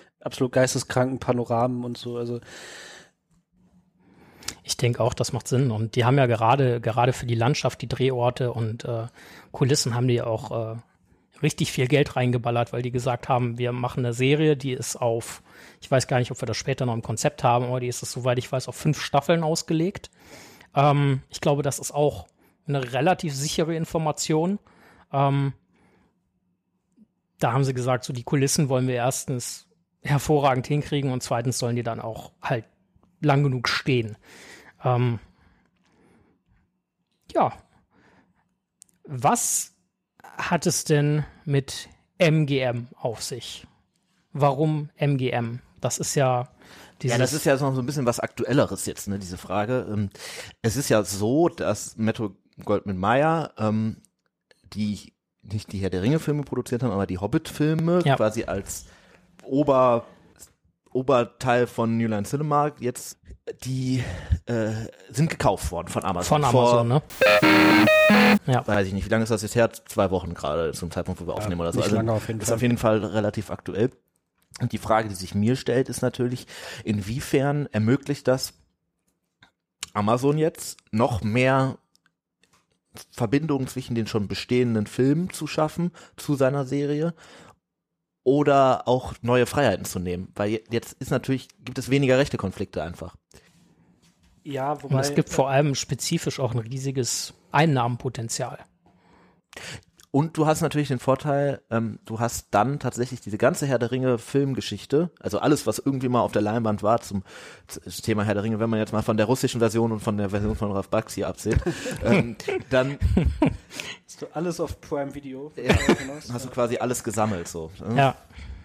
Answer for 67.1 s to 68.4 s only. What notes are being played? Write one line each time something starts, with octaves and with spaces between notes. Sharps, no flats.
C5 D#5
G3 D#4
A2 D#4
D#5
G#3 B3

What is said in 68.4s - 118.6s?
Ja. Weiß ich nicht, wie lange ist das jetzt her? Zwei Wochen gerade zum Zeitpunkt, wo wir aufnehmen oder so. Also lange auf jeden ist Fall. auf jeden Fall relativ aktuell. Und die Frage, die sich mir stellt, ist natürlich, inwiefern ermöglicht das Amazon jetzt noch mehr Verbindungen zwischen den schon bestehenden Filmen zu schaffen zu seiner Serie oder auch neue Freiheiten zu nehmen, weil je- jetzt ist natürlich gibt es weniger Rechtekonflikte einfach. ja, Und wobei es gibt vor allem spezifisch auch ein riesiges Einnahmenpotenzial. Und du hast natürlich den Vorteil, ähm, du hast dann tatsächlich diese ganze Herr der Ringe Filmgeschichte, also alles, was irgendwie mal auf der Leinwand war zum, zum Thema Herr der Ringe, wenn man jetzt mal von der russischen Version und von der Version von Ralph Bakshi absieht, ähm, dann hast du alles auf Prime Video. Ja. Hast du quasi alles gesammelt so. ne? Ja.